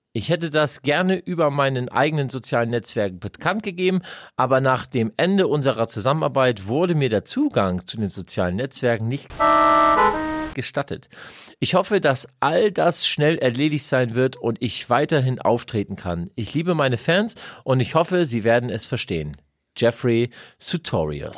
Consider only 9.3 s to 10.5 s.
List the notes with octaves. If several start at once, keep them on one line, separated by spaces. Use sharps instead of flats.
D4 D#4 E5
G#3 A4 B4
D#4